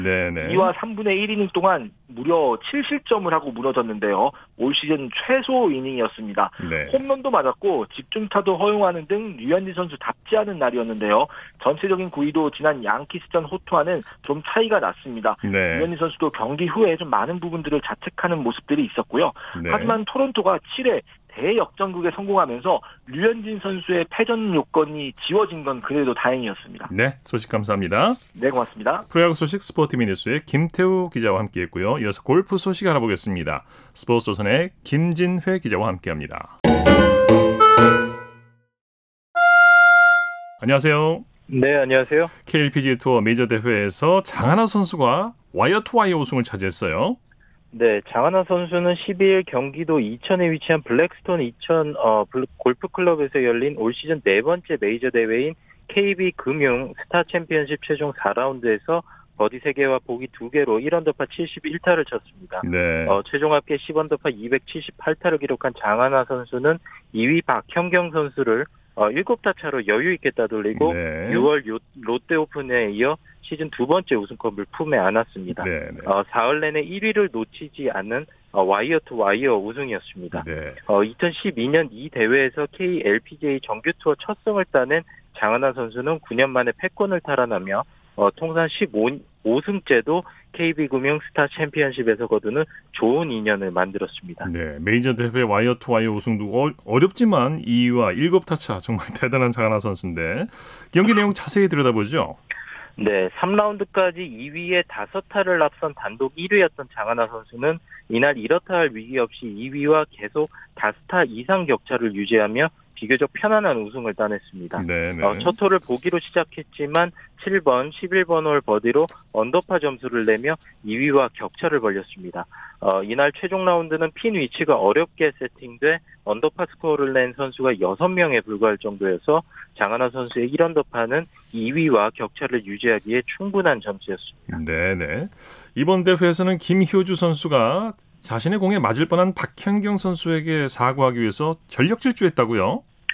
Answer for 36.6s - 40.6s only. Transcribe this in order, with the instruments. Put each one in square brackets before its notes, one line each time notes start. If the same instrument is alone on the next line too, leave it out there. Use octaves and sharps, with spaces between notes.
[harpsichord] D#2 F#5
[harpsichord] C2 G#2 C#3 [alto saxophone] D4
[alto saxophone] C5
[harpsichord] A2
[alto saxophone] A4
[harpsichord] A#2 [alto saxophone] B4
[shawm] F5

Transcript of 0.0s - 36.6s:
네네. 2와 3분의 1이닝 동안 무려 7실점을 하고 무너졌는데요. 올 시즌 최소 이닝이었습니다. 네. 홈런도 맞았고 집중타도 허용하는 등 류현진 선수 답지 않은 날이었는데요. 전체적인 구위도 지난 양키스전 호투와는 좀 차이가 났습니다. 네. 류현진 선수도 경기 후에 좀 많은 부분들을 자책하는 모습들이 있었고요. 네. 하지만 토론토가 7회 대역전극에 성공하면서 류현진 선수의 패전 요건이 지워진 건 그래도 다행이었습니다. 네, 소식 감사합니다. 네, 고맙습니다. 프로야구 소식 스포티비 뉴스의 김태우 기자와 함께했고요. 이어서 골프 소식 알아보겠습니다. 스포츠조선의 김진회 기자와 함께합니다.